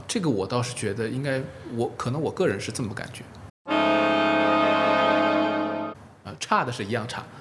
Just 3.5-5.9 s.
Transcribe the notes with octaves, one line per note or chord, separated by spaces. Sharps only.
G#2 F3 A3 C#4 D#4